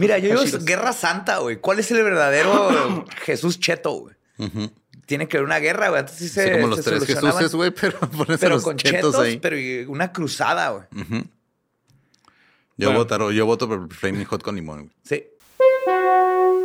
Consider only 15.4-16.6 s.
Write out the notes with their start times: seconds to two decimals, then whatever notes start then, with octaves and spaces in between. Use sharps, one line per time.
15.60 C5
15.87 F#4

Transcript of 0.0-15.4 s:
Mira, yo digo guerra santa, güey. ¿Cuál es el verdadero Jesús cheto, güey? Ujú. Tiene que haber una guerra, güey. Antes sí se, Sí, como los se tres. Jesuses, güey, pero pones a Pero los con chetos, chetos, ahí. pero una cruzada, güey. Yo, Bueno. votaron- yo voto por Flaming Hot con limón, güey. Sí.